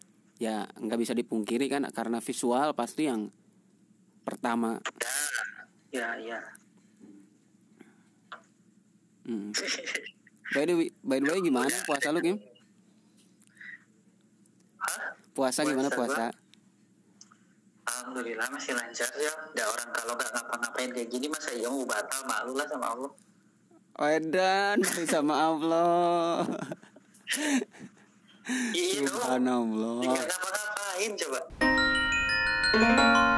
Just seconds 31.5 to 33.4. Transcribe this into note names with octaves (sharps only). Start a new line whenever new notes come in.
C4 D#4 A#6
F6
F#7
D#7
A6
F#6
F#6
A3
A#3 D#7
C4
A#3 C#4 F6
C6